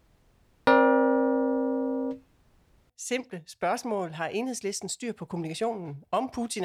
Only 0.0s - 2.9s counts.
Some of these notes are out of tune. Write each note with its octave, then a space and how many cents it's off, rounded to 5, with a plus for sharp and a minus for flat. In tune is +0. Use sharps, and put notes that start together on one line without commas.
C4 +20 A#4 +40 D5 +0